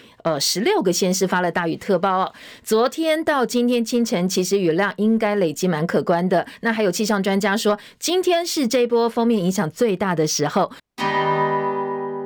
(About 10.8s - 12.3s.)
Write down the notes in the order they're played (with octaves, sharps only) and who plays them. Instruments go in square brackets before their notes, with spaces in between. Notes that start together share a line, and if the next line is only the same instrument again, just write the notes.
[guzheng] D#3 G3 G#3 B3 D#4 G4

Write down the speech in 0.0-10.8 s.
呃，十六个县市发了大雨特报哦。昨天到今天清晨，其实雨量应该累积蛮可观的。那还有气象专家说，今天是这波封面影响最大的时候。